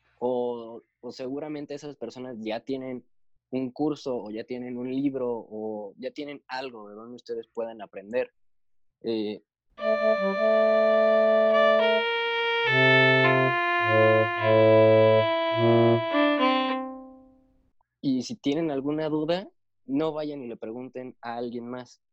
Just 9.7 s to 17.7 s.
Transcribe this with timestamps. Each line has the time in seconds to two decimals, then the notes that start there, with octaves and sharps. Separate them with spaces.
9.80 A3 D5
9.99 A3
10.18 G3
10.37 A3
11.52 D5
11.81 A#4
12.67 C3 A4
13.25 F4
13.82 A2
14.39 A2 E4
15.54 A#2
16.11 D4
16.39 C4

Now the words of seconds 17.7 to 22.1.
y si tienen alguna duda, no vayan y le pregunten a alguien más.